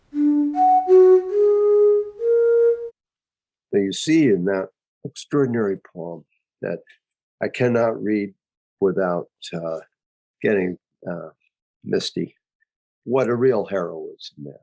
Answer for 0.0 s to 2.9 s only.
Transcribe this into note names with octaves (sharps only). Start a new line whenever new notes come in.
D4
F#5
F#4
G#4
A#4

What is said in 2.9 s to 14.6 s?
Now you see in that extraordinary poem that I cannot read without uh, getting uh, misty. What a real heroism